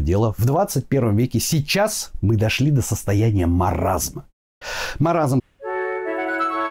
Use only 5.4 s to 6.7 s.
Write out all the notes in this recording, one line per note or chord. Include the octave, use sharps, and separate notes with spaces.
F#4 A4 C#5
E4 C#5 E5
F#5
F#6
E6
E4 A4 C#5 C#6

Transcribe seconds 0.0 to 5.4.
дела, в 21 веке, сейчас мы дошли до состояния маразма. Маразм